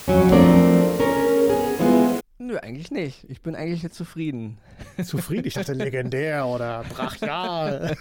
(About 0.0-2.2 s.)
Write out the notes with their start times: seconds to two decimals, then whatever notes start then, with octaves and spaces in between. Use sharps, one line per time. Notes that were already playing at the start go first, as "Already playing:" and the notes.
0.08 F2 F#3 C#4
0.32 F3 A3 C4 D4 A#4 D5
0.99 C#4 G#4 A#4
1.48 B3 G#4
1.79 G#3 B3 E4 F4 C5